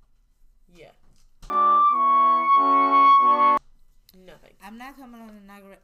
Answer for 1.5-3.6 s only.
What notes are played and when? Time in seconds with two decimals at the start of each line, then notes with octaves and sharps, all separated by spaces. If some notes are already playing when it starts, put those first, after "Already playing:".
Already playing: G#3 D4 F#4 D6
1.90 B3 E4 C#6
2.53 A3 C#4 F#4
3.18 B3 D4 F#4